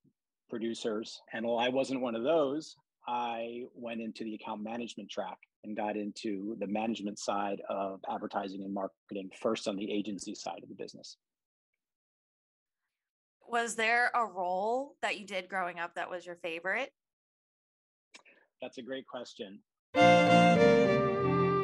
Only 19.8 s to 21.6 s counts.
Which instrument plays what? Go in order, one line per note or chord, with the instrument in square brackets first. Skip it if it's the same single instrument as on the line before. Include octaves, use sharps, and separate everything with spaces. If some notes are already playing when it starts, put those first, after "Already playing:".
[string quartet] A#2 F3 D4 C5 F5
A#2 F3 A#3 D4 C5 F5
D2 D3 G3 C4 A#4 D5
D2 C3 A#3 G4
F2 C3 F3 D4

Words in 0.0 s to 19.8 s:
producers. And while I wasn't one of those, I went into the account management track and got into the management side of advertising and marketing, first on the agency side of the business. Was there a role that you did growing up that was your favorite? That's a great question.